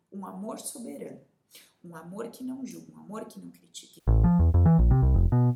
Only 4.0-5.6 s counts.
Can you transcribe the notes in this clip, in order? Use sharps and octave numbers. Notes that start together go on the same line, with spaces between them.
A1
F3
E2
F2
E3
A#1
C3
C2
F1
B2